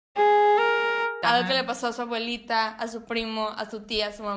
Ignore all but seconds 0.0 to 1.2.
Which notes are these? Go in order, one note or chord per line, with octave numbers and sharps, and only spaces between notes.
G#4
A#4